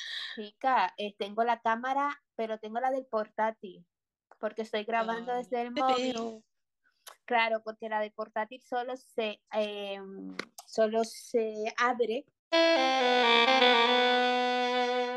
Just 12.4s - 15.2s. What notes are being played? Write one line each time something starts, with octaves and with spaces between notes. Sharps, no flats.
E4
C4
B3
A#3
C4
B3
A#3
B3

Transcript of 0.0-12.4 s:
Chica, eh, tengo la cámara, pero tengo la del portátil, porque estoy grabando desde el móvil. Claro, porque la del portátil solo se, em, solo se abre.